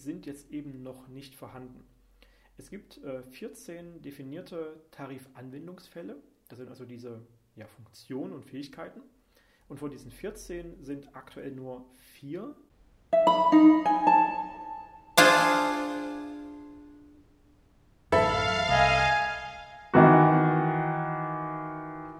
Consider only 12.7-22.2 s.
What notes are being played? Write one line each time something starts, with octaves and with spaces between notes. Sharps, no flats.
E5
B5
D#4
G#5
A5
D4 F4 G#4 C5
A1 F#2 A4 E5 F5 B5
C2 D#5 G#5
D#3 E3 F#4